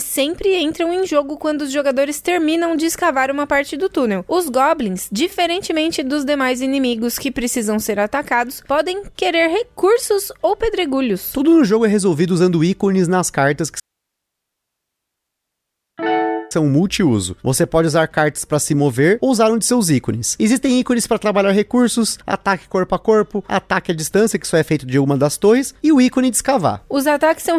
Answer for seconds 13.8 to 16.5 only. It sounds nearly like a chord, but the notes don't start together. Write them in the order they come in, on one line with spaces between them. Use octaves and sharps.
E4 A4 F#5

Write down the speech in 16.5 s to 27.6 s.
são multiuso. Você pode usar cartas para se mover ou usar de seus ícones. Existem ícones para trabalhar recursos, ataque corpo a corpo, ataque à distância, que só é feito de uma das torres, e o ícone de escavar. Os ataques são